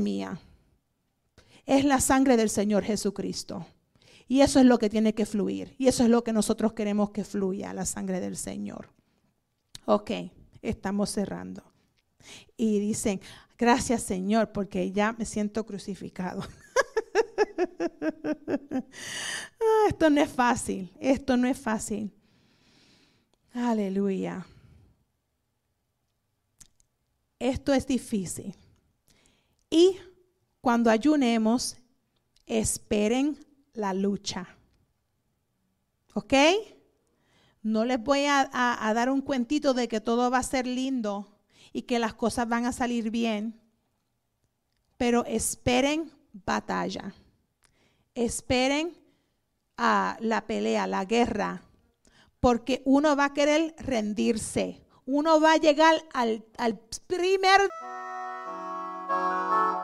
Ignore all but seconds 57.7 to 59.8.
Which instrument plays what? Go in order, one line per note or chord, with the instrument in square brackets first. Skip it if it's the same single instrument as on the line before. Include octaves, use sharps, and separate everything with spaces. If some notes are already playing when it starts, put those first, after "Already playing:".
Already playing: [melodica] E5
B3 F#4
F#3 C#4 E4
F#3 C#4 E4 C#5
B4
A4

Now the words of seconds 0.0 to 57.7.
mía, es la sangre del Señor Jesucristo. Y eso es lo que tiene que fluir. Y eso es lo que nosotros queremos que fluya, la sangre del Señor. Ok, estamos cerrando. Y dicen, gracias Señor, porque ya me siento crucificado. Ah, esto no es fácil, esto no es fácil. Aleluya. Esto es difícil. Y cuando ayunemos, esperen la lucha. ¿Ok? No les voy a, a, dar un cuentito de que todo va a ser lindo y que las cosas van a salir bien, pero esperen batalla. Esperen a la pelea, la guerra, porque uno va a querer rendirse. Uno va a llegar al, primer